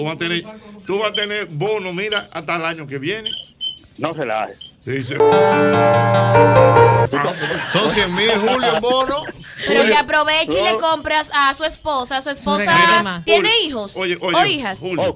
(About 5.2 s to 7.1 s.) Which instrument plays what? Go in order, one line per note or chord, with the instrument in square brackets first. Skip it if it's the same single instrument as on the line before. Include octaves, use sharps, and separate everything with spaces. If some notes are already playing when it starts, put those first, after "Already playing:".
Already playing: [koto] A#2 D4 [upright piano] A4
[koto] G3
D4
A#2
A#2
G3
[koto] D4 [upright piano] A#4
[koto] A#2 [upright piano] C5
[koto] A#2 [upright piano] A#4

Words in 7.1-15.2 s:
Son 100 mil, Julio, en bono. Pero que aproveche y le compras a su esposa. Su esposa tiene hijos oye, oye, o hijas. Julio. Oh,